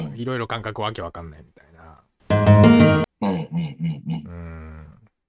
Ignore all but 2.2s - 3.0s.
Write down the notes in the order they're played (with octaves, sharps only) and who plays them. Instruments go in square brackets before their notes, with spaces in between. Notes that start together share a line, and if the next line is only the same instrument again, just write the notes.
[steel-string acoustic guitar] G#2
G#2
A#3
D#3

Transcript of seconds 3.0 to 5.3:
うんうんうんうん。うん